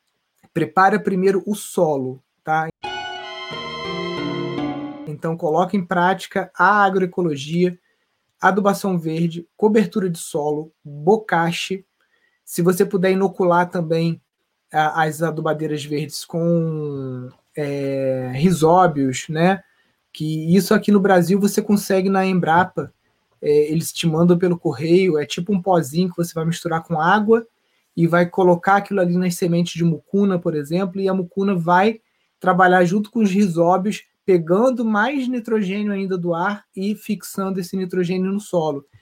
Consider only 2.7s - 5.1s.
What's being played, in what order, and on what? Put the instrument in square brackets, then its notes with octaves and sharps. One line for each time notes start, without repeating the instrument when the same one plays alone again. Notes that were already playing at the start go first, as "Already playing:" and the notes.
[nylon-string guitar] F#4 [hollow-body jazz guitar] F5 G#5 [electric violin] F#5 F#6
[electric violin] E5 C6
[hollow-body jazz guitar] D#2 A#4
[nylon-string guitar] F3 [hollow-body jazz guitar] G4
[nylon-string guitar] C#3 F3 B3 [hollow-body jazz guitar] D4 A#4
[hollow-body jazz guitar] C#4 D4 C#5 [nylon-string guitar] F#5 G#5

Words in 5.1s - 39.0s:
Então, coloque em prática a agroecologia, adubação verde, cobertura de solo, bocache. Se você puder inocular também as adubadeiras verdes com é, risóbios, né? Que isso aqui no Brasil você consegue na Embrapa. É, eles te mandam pelo correio, é tipo um pozinho que você vai misturar com água e vai colocar aquilo ali nas sementes de mucuna, por exemplo, e a mucuna vai trabalhar junto com os risóbios pegando mais nitrogênio ainda do ar e fixando esse nitrogênio no solo.